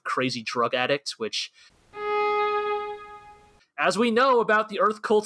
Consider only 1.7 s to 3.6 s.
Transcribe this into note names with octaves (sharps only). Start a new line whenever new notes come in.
G#4